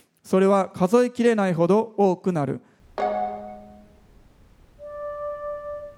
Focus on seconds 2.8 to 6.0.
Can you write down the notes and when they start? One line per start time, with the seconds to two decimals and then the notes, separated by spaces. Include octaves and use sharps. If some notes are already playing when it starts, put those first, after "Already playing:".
2.98 G#3 C#5 F#5
4.80 D5